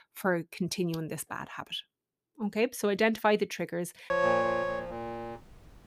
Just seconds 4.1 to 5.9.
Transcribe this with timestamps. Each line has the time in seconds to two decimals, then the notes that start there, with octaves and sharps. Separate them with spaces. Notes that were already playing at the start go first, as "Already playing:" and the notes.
Already playing: F3 C#5
4.22 A#2
4.43 F3
4.66 A#2
4.88 A#2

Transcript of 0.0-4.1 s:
for continuing this bad habit. Okay, so identify the triggers